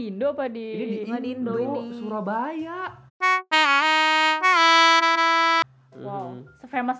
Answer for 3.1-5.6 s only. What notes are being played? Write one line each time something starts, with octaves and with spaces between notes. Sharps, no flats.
F#4
D#4
C#4
D#4
F#4
E4
E4
E4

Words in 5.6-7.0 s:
Wow, Mhm. sefamous